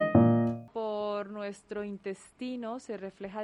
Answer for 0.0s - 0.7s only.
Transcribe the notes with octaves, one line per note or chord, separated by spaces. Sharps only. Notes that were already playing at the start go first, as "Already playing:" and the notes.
Already playing: D#5
A#2